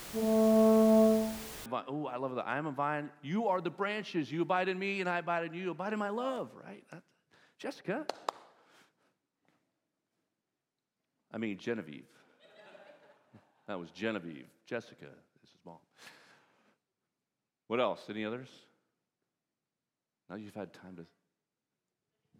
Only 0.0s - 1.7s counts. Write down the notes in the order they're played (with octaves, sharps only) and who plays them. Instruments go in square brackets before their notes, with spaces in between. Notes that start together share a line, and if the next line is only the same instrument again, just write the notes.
[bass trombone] A3